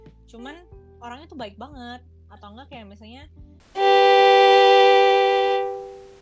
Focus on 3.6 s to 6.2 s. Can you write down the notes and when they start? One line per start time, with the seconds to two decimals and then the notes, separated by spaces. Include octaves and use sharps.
3.78 G4 B4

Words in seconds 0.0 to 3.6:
Cuman orangnya tuh baik banget. Atau enggak kayak misalnya